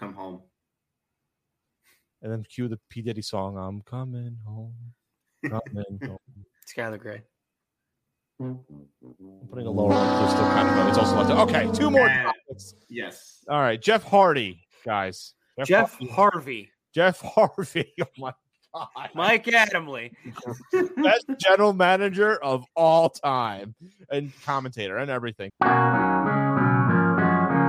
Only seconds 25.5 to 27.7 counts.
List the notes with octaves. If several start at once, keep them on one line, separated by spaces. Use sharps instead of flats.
B2 A#3 C#4 F#4
D#2 D#3 F#3 A#3 C#4
C#3 G#3 C#4
C#2 B2 F#3 C#4
G#2 F3 A#3 C#4
F#2 F3 G#3 C#4 F#4
C#3 F3 A#3 C#4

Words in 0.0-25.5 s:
Come home. and then cue the P Diddy song. I'm coming home. Coming home. Skylar Grey. I'm putting a lower one. So still kind of. It's also like okay. Two more topics. Yes. All right, Jeff Hardy, guys. Jeff Hardy. Harvey. Jeff Harvey. Oh my god. Mike Adamle. best general manager of all time and commentator and everything.